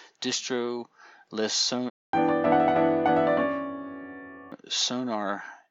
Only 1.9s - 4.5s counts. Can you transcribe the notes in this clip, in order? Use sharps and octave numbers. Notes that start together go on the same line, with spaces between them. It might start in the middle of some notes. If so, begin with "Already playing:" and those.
E3 B3 D4 G5
D5
E3 B3 D4 E5
F#5
E5
F#5
E3 B3 D4 E5
E3 B3 D4 F#5
E5
D5
C#4 D5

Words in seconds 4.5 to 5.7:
Sonar